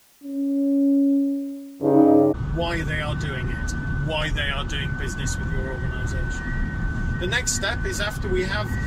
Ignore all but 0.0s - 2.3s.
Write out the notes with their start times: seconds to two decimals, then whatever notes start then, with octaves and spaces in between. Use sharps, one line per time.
0.24 C#4
1.81 G2 C#3 D#4